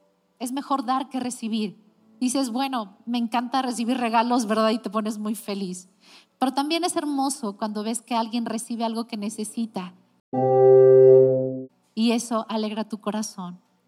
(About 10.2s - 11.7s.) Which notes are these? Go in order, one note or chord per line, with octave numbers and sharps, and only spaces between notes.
C3 G4